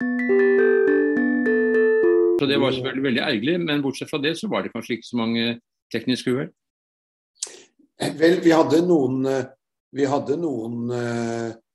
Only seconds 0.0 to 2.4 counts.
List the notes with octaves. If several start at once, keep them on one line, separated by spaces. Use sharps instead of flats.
B3 A6
B6
G4
A6
A4 G6
D4 A6
B3 A6
A4 A6
A4 A6
F4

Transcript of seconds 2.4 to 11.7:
Så det var selvfølgelig veldig ergerlig, men bortsett fra det så var det kanskje ikke så mange tekniske uhell. Vel, vi hadde noen, eh, vi hadde noen uh,